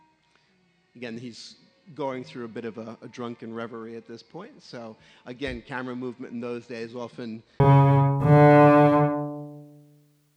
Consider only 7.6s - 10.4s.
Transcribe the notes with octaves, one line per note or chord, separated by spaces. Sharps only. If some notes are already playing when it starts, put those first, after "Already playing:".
Already playing: C#3
D3